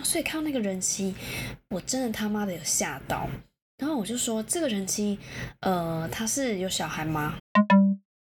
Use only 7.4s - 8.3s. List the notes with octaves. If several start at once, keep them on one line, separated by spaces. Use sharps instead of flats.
G#3
G3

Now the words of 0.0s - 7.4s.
所以看到那个人妻，我真的他妈的有吓到。然后我就说，这个人妻，呃，他是有小孩吗？